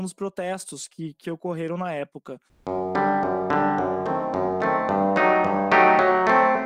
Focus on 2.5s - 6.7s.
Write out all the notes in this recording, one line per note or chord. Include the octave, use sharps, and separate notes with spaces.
F#2
D3 G3
F#2
D3 G3
F#2
D#3 A3 C4
F#2
D#3 A3 C4
G2
F#3 A3 D#4 G4
G2
F#3 A3 D#4 G4
F#3
A3 C4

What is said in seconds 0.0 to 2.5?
dos protestos que, que ocorreram na época.